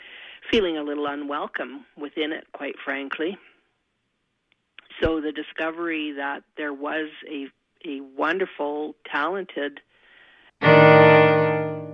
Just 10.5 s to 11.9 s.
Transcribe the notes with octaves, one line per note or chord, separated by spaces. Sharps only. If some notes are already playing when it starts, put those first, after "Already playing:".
A2 D#3 D4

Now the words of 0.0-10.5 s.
feeling a little unwelcome within it quite frankly so the discovery that there was a a wonderful, talented,